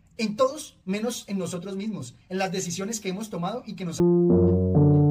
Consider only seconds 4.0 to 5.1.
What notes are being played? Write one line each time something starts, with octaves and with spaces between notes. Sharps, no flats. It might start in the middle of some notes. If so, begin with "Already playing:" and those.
Already playing: F3
F#2
D3